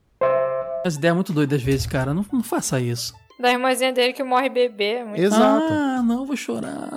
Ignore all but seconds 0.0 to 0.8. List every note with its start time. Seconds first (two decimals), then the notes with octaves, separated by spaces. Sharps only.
0.21 C5 E5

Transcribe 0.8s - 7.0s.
umas ideias muito doidas às vezes, cara. Não, não faça isso. Da irmãzinha dele que morre bebê. é muito- Ah, não vou chorar,